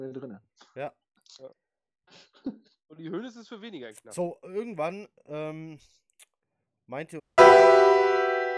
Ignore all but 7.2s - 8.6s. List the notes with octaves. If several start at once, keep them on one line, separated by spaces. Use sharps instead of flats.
F#4 G4 B4 E5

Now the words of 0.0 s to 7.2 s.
wieder drin. Ja. Und die Höhnes ist für weniger knapp. So, irgendwann ähm, meinte